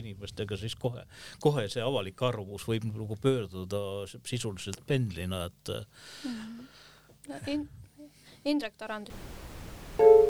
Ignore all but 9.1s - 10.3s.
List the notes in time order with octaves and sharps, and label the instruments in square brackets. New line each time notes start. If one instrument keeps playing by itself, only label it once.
[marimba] G#4 C#5 F5 [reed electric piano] A4